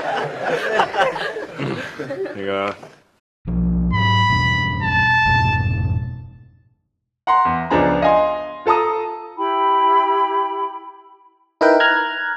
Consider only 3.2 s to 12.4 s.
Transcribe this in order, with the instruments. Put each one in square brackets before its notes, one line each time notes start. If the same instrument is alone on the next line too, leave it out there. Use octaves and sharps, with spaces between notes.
[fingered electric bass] B1 F3
[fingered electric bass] G#2 F#3 [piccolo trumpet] B5
[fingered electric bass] E2 G2 B2
[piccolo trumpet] A5
[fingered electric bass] F1 G#2 B2
[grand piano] F#5 A#5 C6
E2
C#2 F3 B3 D4 G#4 A#5
D#5 F5 G#5 C6
F4 A4 A5 A#5 D#6
[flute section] E4 G4 G5 B5
[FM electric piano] D#4 E4 A#4 B4 G5
A#5 F6 F#6 G#6